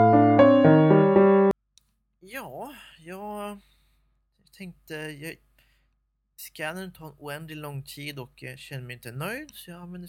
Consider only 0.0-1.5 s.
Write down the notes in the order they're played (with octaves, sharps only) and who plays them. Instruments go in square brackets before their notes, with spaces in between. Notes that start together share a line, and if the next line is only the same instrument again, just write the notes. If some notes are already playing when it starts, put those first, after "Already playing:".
Already playing: [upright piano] A2 F5
D4
C4 C#5
D#3
G3
G3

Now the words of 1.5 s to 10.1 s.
Ja, jag tänkte... Jag, scannern tar en oändligt lång tid och jag känner mig inte nöjd så jag använde